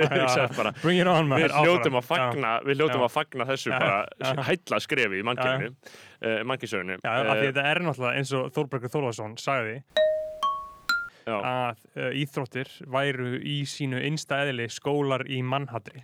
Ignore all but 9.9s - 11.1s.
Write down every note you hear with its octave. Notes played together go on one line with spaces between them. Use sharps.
D#5
C#6
F6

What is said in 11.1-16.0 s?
Já. að uh, íþróttir væru í sínu innsta eðli skólar í mannhatri.